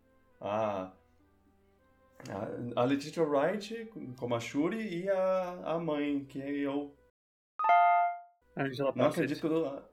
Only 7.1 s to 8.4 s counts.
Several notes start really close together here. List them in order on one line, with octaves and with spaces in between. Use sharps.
D#6 A5 F5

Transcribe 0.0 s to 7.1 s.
A, a, a Letitia Wright como a Shuri e a, a mãe, que eu